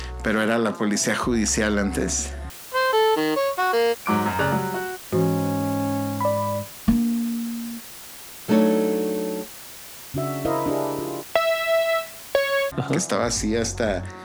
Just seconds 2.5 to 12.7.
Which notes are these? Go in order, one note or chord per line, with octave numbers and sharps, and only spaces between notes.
C5
A4
D#3
C#5
F#4
A#3
G#2 F#3 D6 D7
F#2 A#5
D1 C#3 D5 A#5 F#6
F#3 G3
F#4
G#2 E3 C#4 F#4
D5 B5
A#3 D4
F#3 A3 D4 D#4 A4 C#5
C#3 D4 F#4 E5
E4 A#4 C5 D#5 F5
D4 E4 G4 G#4
F4
E5
C#5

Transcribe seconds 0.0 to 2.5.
pero era la policía judicial antes